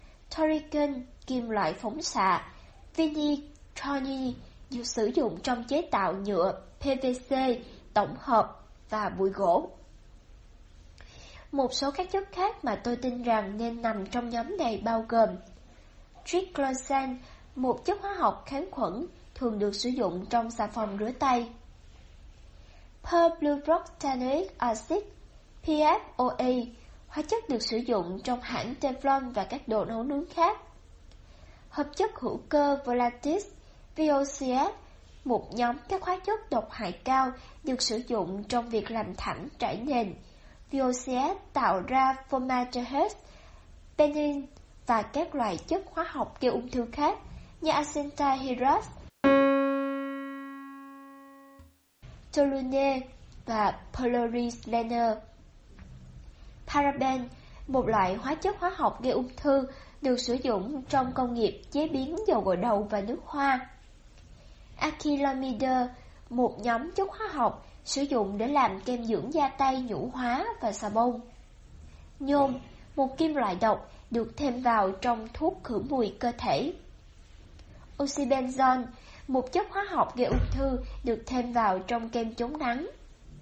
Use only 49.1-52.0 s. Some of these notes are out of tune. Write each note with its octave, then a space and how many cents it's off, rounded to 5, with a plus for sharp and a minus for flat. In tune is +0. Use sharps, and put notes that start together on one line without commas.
C#4 -20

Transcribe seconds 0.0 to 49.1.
thorican, kim loại phóng xạ, vinitroni được sử dụng trong chế tạo nhựa, PVC, tổng hợp và bụi gỗ. Một số các chất khác mà tôi tin rằng nên nằm trong nhóm này bao gồm triclosan, một chất hóa học kháng khuẩn thường được sử dụng trong xà phòng rửa tay. Perblubroxtanoic acid PFOA hóa chất được sử dụng trong hãng Teflon và các đồ nấu nướng khác. hợp chất hữu cơ Volatis, VOCS, một nhóm các hóa chất độc hại cao được sử dụng trong việc làm thẳng trải nền. VOCS tạo ra formaldehyde, penicillin và các loại chất hóa học gây ung thư khác như acetaldehyde